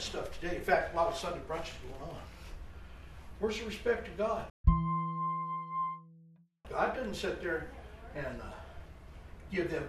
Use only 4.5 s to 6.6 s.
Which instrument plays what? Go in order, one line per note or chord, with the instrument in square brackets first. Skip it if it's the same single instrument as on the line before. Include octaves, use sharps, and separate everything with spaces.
[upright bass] E3 [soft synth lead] C6